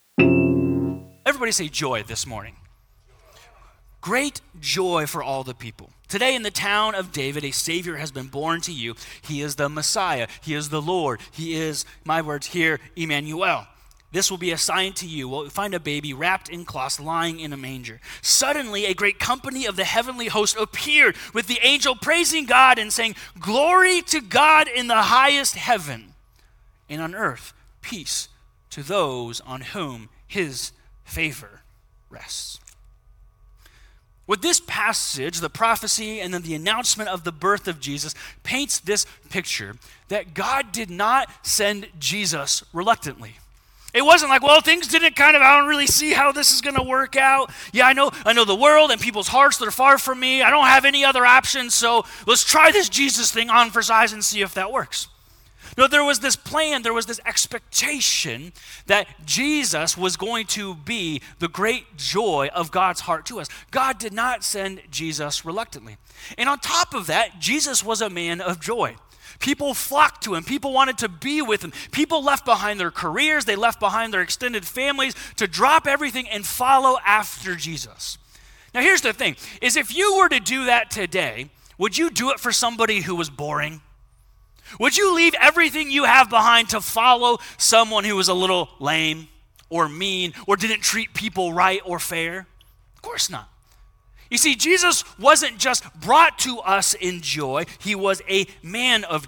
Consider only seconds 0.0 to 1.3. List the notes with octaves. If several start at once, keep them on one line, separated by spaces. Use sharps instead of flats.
F#2 C3 F3 E7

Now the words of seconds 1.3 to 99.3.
Everybody say joy this morning great joy for all the people. Today, in the town of David, a Savior has been born to you. He is the Messiah, He is the Lord, He is, my words here, Emmanuel. This will be a sign to you. We'll find a baby wrapped in cloths lying in a manger. Suddenly, a great company of the heavenly host appeared with the angel praising God and saying, Glory to God in the highest heaven, and on earth, peace to those on whom his favor rests. What this passage, the prophecy, and then the announcement of the birth of Jesus paints this picture that God did not send Jesus reluctantly. It wasn't like, well, things didn't kind of, I don't really see how this is going to work out. Yeah, I know, I know the world and people's hearts that are far from me. I don't have any other options, so let's try this Jesus thing on for size and see if that works. No, there was this plan, there was this expectation that Jesus was going to be the great joy of God's heart to us. God did not send Jesus reluctantly. And on top of that, Jesus was a man of joy. People flocked to him. People wanted to be with him. People left behind their careers, they left behind their extended families to drop everything and follow after Jesus. Now here's the thing is if you were to do that today, would you do it for somebody who was boring? Would you leave everything you have behind to follow someone who was a little lame or mean or didn't treat people right or fair? Of course not. You see, Jesus wasn't just brought to us in joy, he was a man of